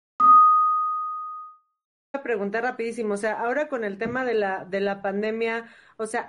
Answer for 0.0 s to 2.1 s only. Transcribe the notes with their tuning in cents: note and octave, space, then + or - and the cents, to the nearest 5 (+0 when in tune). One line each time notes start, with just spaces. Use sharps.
D#6 +0